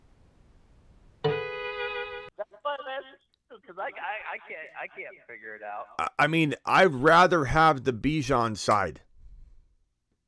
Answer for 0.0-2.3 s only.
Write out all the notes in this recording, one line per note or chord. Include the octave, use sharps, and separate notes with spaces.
D3 G#4 B4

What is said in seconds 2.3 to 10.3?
That's why I'm asking because I, I I can't I can't figure it out. I- mean, I'd rather have the Bijan side.